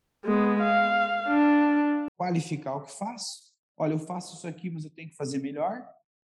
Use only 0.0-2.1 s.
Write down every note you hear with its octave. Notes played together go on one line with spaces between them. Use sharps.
G#3 B3
F5
D4